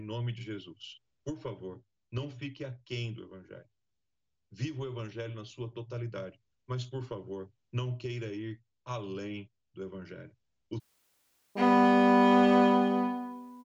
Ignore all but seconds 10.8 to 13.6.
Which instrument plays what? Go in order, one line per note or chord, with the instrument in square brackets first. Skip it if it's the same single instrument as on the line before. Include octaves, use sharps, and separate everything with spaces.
[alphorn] G3 [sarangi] B3